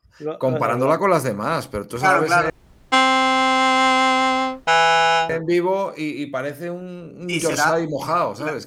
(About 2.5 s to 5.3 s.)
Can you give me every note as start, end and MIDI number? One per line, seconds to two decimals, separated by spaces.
2.93 4.53 60
4.67 5.24 52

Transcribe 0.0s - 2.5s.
lo- comparándola con las demás, pero tú Claro, sabes claro.